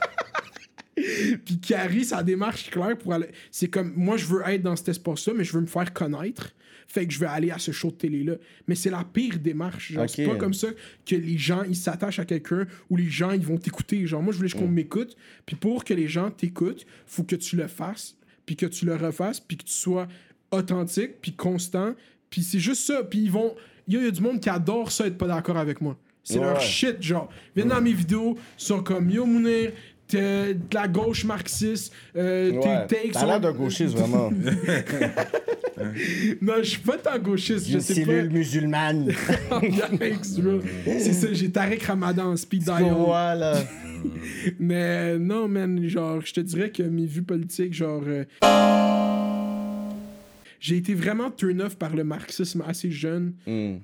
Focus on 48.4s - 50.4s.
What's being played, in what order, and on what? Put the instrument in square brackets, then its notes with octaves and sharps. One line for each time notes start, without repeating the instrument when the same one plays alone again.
[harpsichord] G#3 C4 D4 D#5 F5 G#5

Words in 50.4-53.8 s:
j'ai été vraiment turn off par le marxisme assez jeune Hmm.